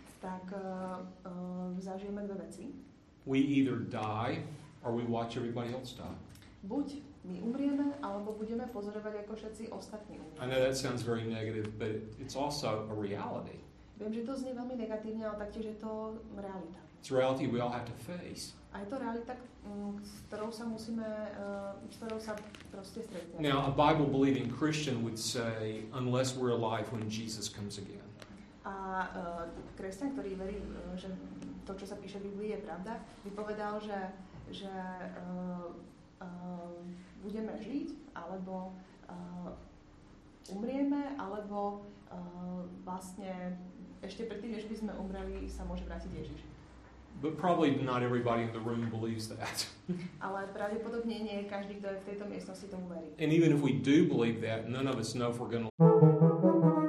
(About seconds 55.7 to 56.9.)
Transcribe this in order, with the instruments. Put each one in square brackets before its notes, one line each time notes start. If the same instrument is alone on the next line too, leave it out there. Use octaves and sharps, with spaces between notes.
[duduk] E3 [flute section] A4
[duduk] D#3 [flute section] A4
[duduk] E3 [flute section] G#4
[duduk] F#3 [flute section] E4
[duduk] E3 [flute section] D#4
[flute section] D#4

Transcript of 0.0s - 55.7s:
tak uh, zažijeme dve veci. We either die or we watch everybody else die. Buď my umrieme, alebo budeme pozorovať, ako všetci ostatní I know that sounds very negative, but it, it's also a reality. Viem, že to znie veľmi negatívne, ale taktiež je to realita. It's reality we all have to face. A je to realita, mm, s ktorou sa musíme, uh, s ktorou sa proste stretneme. Now, a Bible-believing Christian would say, unless we're alive when Jesus comes again. A uh, kresťan, ktorý verí, uh, že to, čo sa píše v Biblii, je pravda, by povedal, že, že uh, uh, budeme žiť, alebo uh, umrieme, alebo uh, vlastne ešte predtým, než by sme umreli, sa môže vrátiť Ježiš. But probably not everybody in the room believes that. Ale pravdepodobne nie každý, kto je v tejto miestnosti, tomu verí. And even if we do believe that, none of us know if we're going to